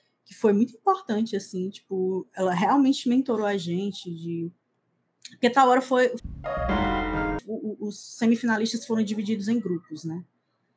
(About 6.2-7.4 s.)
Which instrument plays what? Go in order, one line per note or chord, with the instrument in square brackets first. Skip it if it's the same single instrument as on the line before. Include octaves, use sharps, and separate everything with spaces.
[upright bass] C#3
[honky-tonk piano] C#5 D#5 F5
[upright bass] B1
[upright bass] F1 [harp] D2 D#4 A4 [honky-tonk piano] G3 [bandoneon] F#4 F5 C6
[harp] G#1 F6 [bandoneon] D#4 F5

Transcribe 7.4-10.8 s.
Os semifinalistas foram divididos em grupos, né?